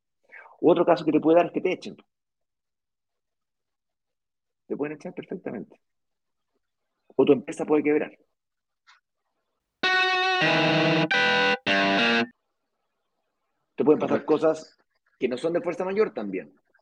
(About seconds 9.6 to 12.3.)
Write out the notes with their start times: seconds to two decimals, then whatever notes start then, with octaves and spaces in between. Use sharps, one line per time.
9.84 F#4
10.41 D#3 E3
11.11 B4 G5
11.67 G2
11.98 A#2 A#3